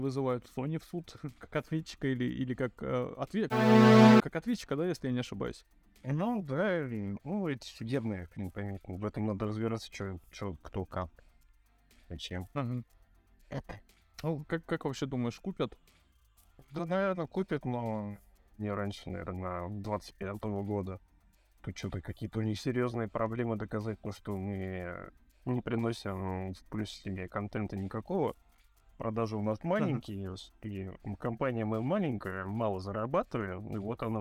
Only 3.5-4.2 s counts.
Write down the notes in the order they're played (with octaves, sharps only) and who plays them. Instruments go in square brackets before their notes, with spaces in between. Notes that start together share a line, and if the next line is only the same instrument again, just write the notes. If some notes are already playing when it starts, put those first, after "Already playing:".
Already playing: [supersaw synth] B2 A3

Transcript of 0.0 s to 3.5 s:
вызывают Sony в суд как ответчика или, или как, э, ответ,